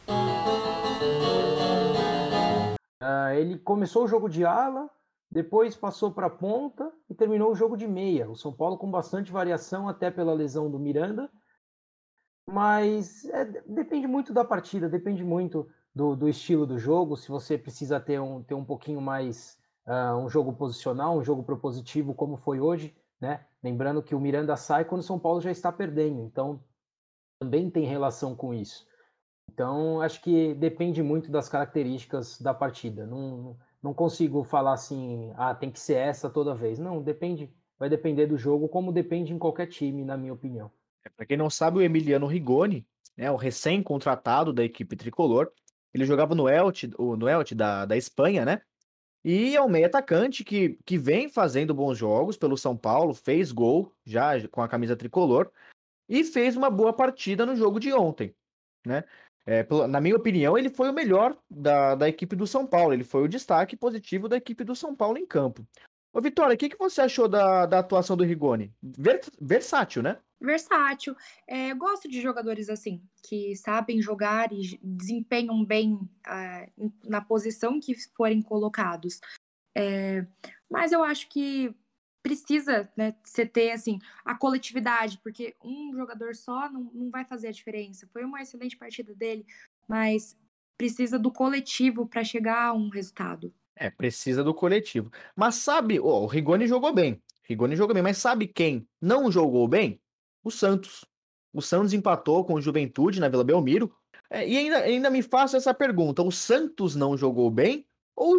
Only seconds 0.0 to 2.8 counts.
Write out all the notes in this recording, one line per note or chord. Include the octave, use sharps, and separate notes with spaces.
B2 G#3
E3
A3 C4
E3
A3 C4
D3
F#3 A#3 D4 F#4
D3
F#3 A#3 D4 F#4
D3
F3 G#3 B3 D#4
D3
F3 G#3 B3 D#4
G#2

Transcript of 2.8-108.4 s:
Uh, ele começou o jogo de ala, depois passou para ponta e terminou o jogo de meia. O São Paulo com bastante variação, até pela lesão do Miranda. Mas é, depende muito da partida, depende muito do, do, estilo do jogo, se você precisa ter um, ter um pouquinho mais uh, um jogo posicional, um jogo propositivo, como foi hoje, né? Lembrando que o Miranda sai quando o São Paulo já está perdendo, então também tem relação com isso. Então, acho que depende muito das características da partida. Não, não consigo falar assim, ah, tem que ser essa toda vez. Não, depende, vai depender do jogo, como depende em qualquer time, na minha opinião. É, Para quem não sabe, o Emiliano Rigoni, né, o recém-contratado da equipe tricolor, ele jogava no Elche, no Elche da, da Espanha, né? E é um meio atacante que, que vem fazendo bons jogos pelo São Paulo, fez gol já com a camisa tricolor e fez uma boa partida no jogo de ontem, né? É, na minha opinião, ele foi o melhor da, da equipe do São Paulo. Ele foi o destaque positivo da equipe do São Paulo em campo. Ô, Vitória, o que, que você achou da, da atuação do Rigoni? Vers, versátil, né? Versátil. É, gosto de jogadores assim, que sabem jogar e desempenham bem uh, na posição que forem colocados. É, mas eu acho que precisa né, você ter assim, a coletividade, porque um jogador só não, não vai fazer a diferença. Foi uma excelente partida dele, mas precisa do coletivo para chegar a um resultado. É, precisa do coletivo. Mas sabe, oh, o Rigoni jogou bem. Rigoni jogou bem, mas sabe quem não jogou bem? O Santos. O Santos empatou com o Juventude na Vila Belmiro. É, e ainda, ainda me faço essa pergunta: o Santos não jogou bem ou o